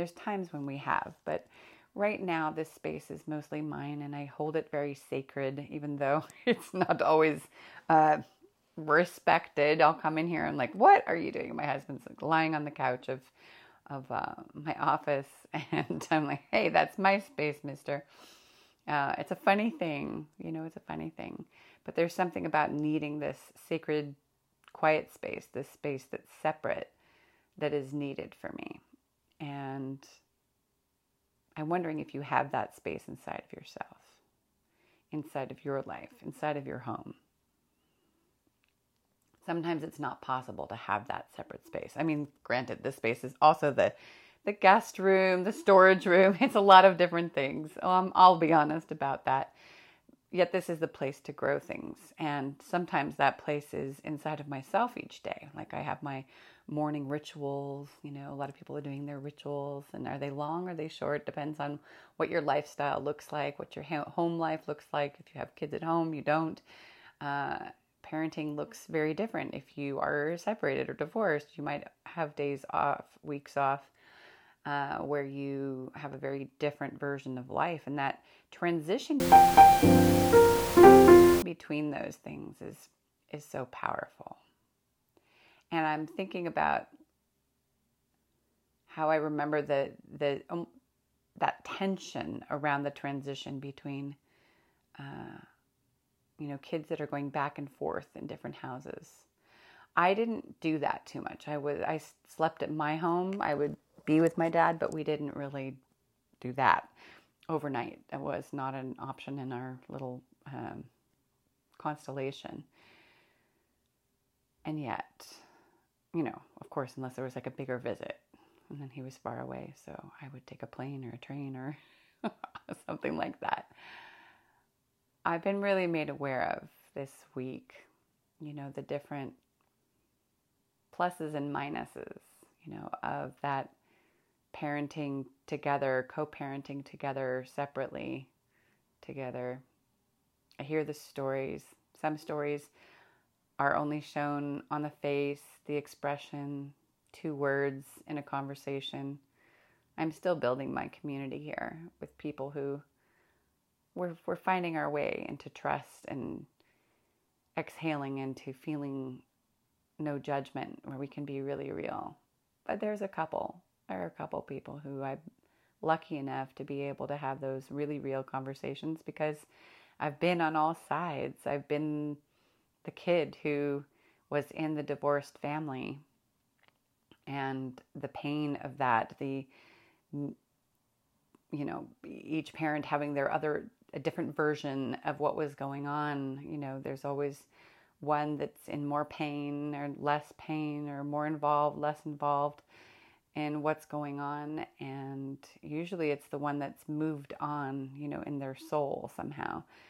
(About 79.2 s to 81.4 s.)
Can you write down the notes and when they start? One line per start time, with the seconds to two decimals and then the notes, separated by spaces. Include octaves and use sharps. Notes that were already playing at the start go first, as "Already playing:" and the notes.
Already playing: F3 C4
79.32 G5
79.57 G5
79.82 G2 F3 C4
80.33 A#4
80.77 F4
80.83 F2 F3 C4 G4
81.08 F4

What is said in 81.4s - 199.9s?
between those things is is so powerful. And I'm thinking about how I remember the the um, that tension around the transition between, uh, you know, kids that are going back and forth in different houses. I didn't do that too much. I was I slept at my home. I would be with my dad, but we didn't really do that overnight. That was not an option in our little um, constellation. And yet, you know, of course, unless there was like a bigger visit, and then he was far away, so I would take a plane or a train or something like that. I've been really made aware of this week, you know, the different pluses and minuses, you know, of that parenting together, co parenting together, separately together. I hear the stories. Some stories are only shown on the face, the expression, two words in a conversation. I'm still building my community here with people who we're, we're finding our way into trust and exhaling into feeling no judgment where we can be really real. But there's a couple there are a couple people who I'm lucky enough to be able to have those really real conversations because I've been on all sides. I've been the kid who was in the divorced family and the pain of that, the you know, each parent having their other a different version of what was going on. You know, there's always one that's in more pain or less pain or more involved, less involved in what's going on. And usually it's the one that's moved on you know in their soul somehow